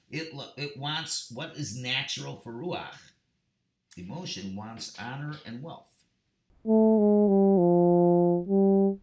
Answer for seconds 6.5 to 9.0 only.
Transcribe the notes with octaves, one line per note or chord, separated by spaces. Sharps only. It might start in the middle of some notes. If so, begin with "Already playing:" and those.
A3
G#3
G3
F3
G3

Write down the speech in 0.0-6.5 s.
it, it wants what is natural for ruach. Emotion wants honor and wealth.